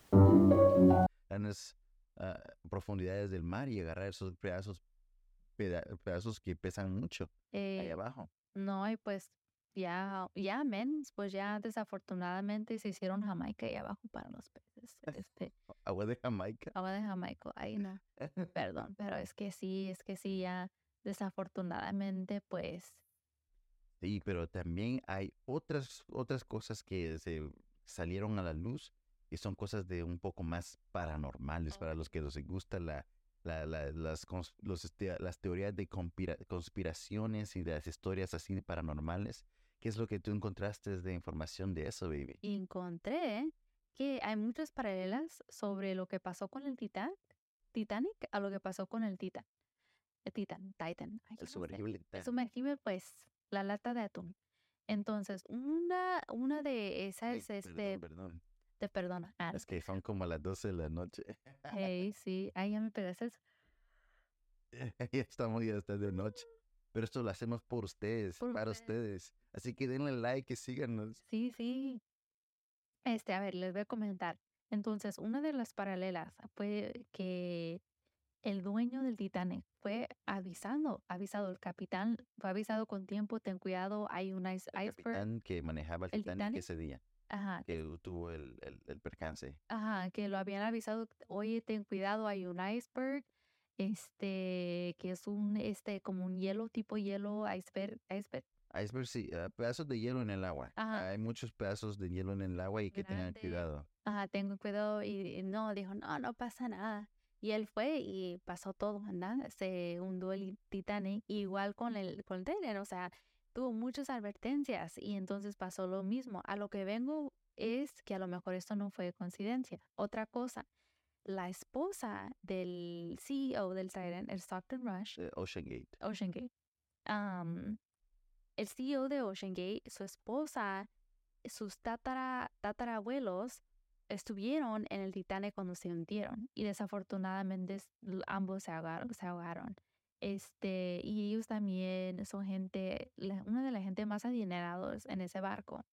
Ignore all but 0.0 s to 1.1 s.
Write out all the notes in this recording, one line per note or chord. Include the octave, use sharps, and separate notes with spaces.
G2
E4
C#5
F#2
F#5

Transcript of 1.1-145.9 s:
grandes ah, profundidades del mar y agarrar esos pedazos, peda- pedazos que pesan mucho ahí eh, abajo. no, y pues ya, ya, men, pues ya desafortunadamente se hicieron Jamaica ahí abajo para los peces. Este, Agua de Jamaica. agua de Jamaica, ahí no. Perdón, pero es que sí, es que sí, ya desafortunadamente, pues, Sí, pero también hay otras, otras cosas que se salieron a la luz y son cosas de un poco más paranormales para los que les gusta la, la- la- las, los, este, las teorías de conspira- conspiraciones y de las historias así paranormales. ¿Qué es lo que tú encontraste de información de eso, baby? encontré que hay muchas paralelas sobre lo que pasó con el Titan, Titanic a lo que pasó con el Titan. El Titan, Titan. ay, El no sé. sumergible. El sumergible, pues, la lata de atún. Entonces, una, una de esas, este, perdón, perdón. te perdono. Ah, Es que son como las 12 de la noche. hey, sí, ay, ya me pegaste. ya estamos, ya está de noche. Pero esto lo hacemos por ustedes, Por para ustedes. ustedes. Así que denle like y síganos. Sí, sí. Este, a ver, les voy a comentar. Entonces, una de las paralelas fue que el dueño del Titanic fue avisando, avisado, el capitán fue avisado con tiempo, ten cuidado, hay un ice, El iceberg. capitán que manejaba el, ¿El Titanic, Titanic? ese día, Ajá, que tuvo el, el, el percance. ajá, que lo habían avisado, oye, ten cuidado, hay un iceberg, este, que es un, este, como un hielo, tipo hielo, iceberg, iceberg, Iceberg, sí, ah, pedazos de hielo en el agua. Ajá. Hay muchos pedazos de hielo en el agua y que tengan cuidado. Ajá, tengo cuidado y y no, dijo, no, no pasa nada. Y él fue y pasó todo, ¿verdad? Se hundió el Titanic, igual con el, con el Titanic, o sea, tuvo muchas advertencias y entonces pasó lo mismo. A lo que vengo es que a lo mejor esto no fue coincidencia. Otra cosa, la esposa del CEO del Titan, el Stockton Rush, Ocean Gate. Ocean Gate, el CEO de Ocean Gate, su esposa, sus tatara, tatarabuelos estuvieron en el Titanic cuando se hundieron y desafortunadamente ambos se ahogaron. Se ahogaron. Este, y ellos también son gente, una de las gente más adinerados en ese barco,